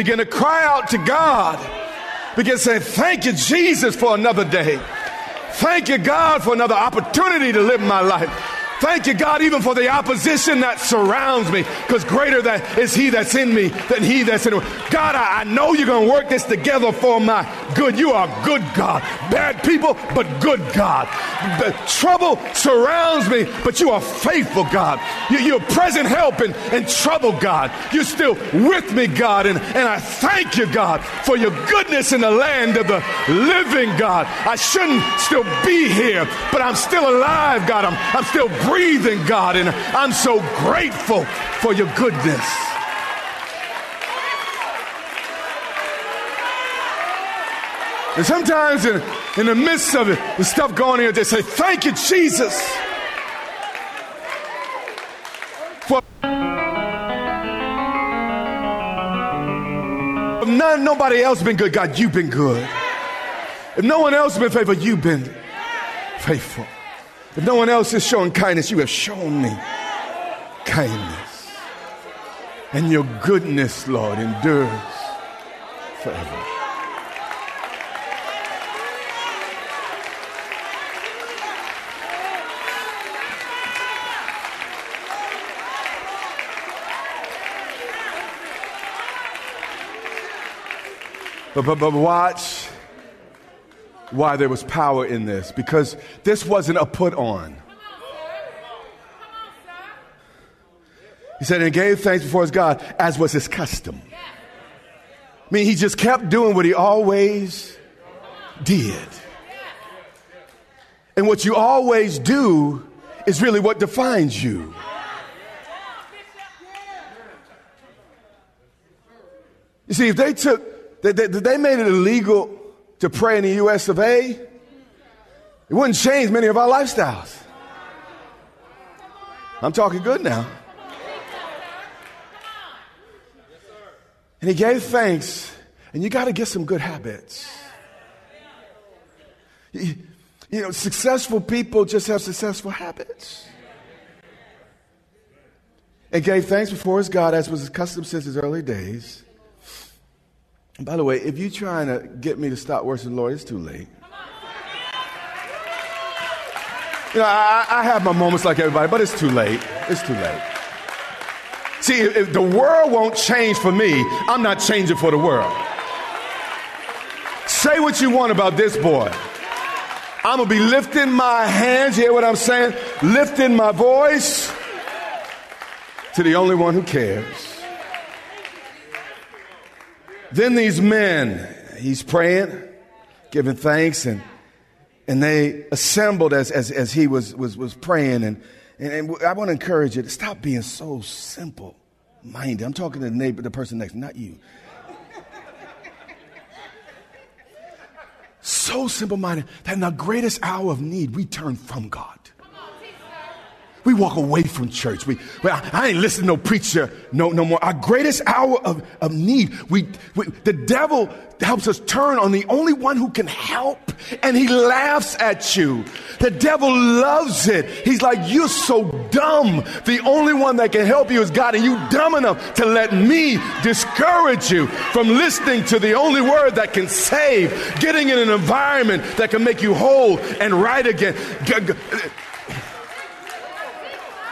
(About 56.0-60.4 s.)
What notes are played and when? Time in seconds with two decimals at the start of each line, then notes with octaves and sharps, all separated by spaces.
56.24 C#4
56.41 F3
56.58 E4
56.75 G#3
56.93 G#3
57.09 B3
57.27 E4
57.43 A3
57.60 C4
57.78 C#4
57.95 G#4
58.12 A#3
58.29 G#3
58.46 C#4
58.63 G#3
58.80 F#3
58.97 F#3
59.14 B3
59.32 D3
59.48 G3
59.65 D3
59.83 C#3
60.00 C#3
60.16 G#3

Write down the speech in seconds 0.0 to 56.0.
began to cry out to God. Began to say, Thank you, Jesus, for another day. Thank you, God, for another opportunity to live my life. Thank you, God, even for the opposition that surrounds me, because greater that is He that's in me than He that's in me. God, I, I know you're going to work this together for my good. You are good God. Bad people, but good God. The trouble surrounds me, but you are faithful, God. You, you're present help in, in trouble, God. You're still with me, God, and, and I thank you, God, for your goodness in the land of the living, God. I shouldn't still be here, but I'm still alive, God. I'm, I'm still breathing, God, and I'm so grateful for your goodness. And sometimes in, in the midst of it, the stuff going on, here, they say, Thank you, Jesus. For